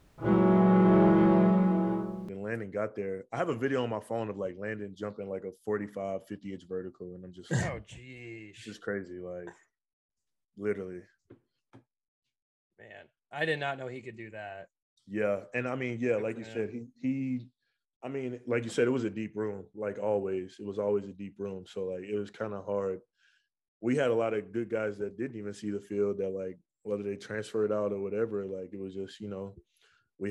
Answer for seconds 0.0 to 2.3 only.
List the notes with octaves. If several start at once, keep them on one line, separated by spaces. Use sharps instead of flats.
A#2 E3 F#3 G#3